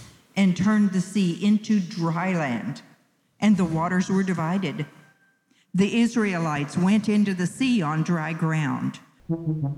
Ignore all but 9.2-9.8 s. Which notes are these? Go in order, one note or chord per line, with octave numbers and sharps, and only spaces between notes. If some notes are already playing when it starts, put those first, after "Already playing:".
E3
D#3
C#3